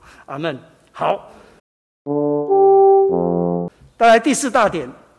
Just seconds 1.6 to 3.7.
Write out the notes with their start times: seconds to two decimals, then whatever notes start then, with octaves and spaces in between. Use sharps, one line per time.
2.06 D3
2.49 G4
3.11 F2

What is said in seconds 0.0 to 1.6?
阿门。好，